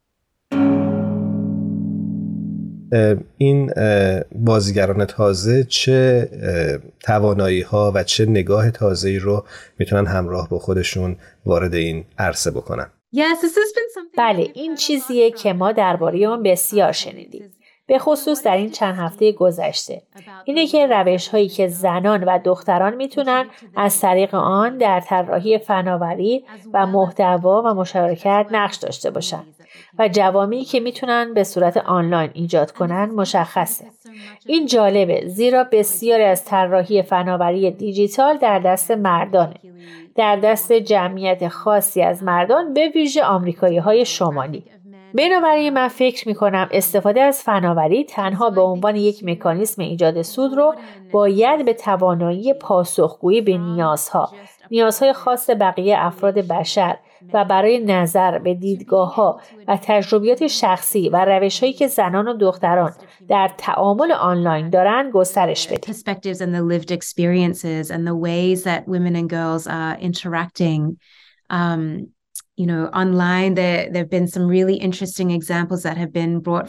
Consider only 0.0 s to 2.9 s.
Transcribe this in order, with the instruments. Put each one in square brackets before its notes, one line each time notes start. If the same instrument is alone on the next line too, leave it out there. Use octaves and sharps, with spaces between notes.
[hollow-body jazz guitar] E2 G#2 C#4